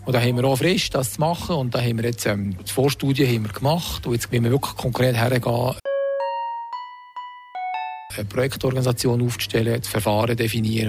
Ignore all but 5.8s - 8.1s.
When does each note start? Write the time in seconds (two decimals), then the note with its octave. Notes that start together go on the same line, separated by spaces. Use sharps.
5.85 C#5
6.20 A#5
6.73 B5
7.16 B5
7.55 F#5
7.74 A5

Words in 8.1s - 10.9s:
eine Projektorganisation aufzustellen, das Verfahren definieren